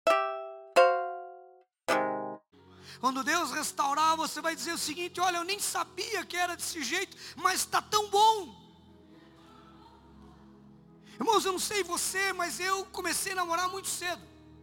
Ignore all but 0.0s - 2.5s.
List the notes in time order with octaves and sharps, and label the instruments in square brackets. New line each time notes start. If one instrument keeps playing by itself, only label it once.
[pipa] G4 E5
F#4 C5 F5
C3 D#3 E3 G#3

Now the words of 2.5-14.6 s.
Quando Deus restaurar, você vai dizer o seguinte: olha, eu nem sabia que era desse jeito, mas está tão bom. Irmãos, eu não sei você, mas eu comecei a namorar muito cedo